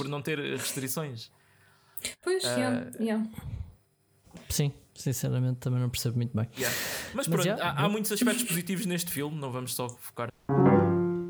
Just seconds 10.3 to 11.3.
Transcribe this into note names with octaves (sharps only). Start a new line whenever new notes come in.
C#3
F#3
G2
F3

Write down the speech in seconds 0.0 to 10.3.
por não ter restrições. Pois, Ah, yeah, yeah. Sim, sinceramente também não percebo muito bem. Yeah. Mas Mas pronto, já, há, há muitos aspectos positivos neste filme, não vamos só focar